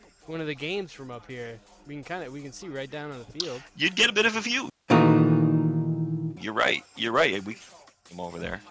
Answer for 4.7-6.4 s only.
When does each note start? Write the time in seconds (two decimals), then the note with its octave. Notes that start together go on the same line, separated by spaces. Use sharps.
4.90 A#2 D#3 E3 A3 D#4 F#4